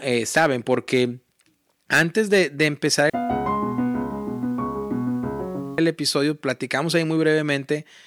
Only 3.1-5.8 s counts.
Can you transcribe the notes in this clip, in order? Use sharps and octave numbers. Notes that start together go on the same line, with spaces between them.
B3 F5
C#2 F#5
G#3 C6
B2
B3
C#2
G#3
B2
B3
C#2 C#6
G#3
B2
B3
C#2
F#3
C#3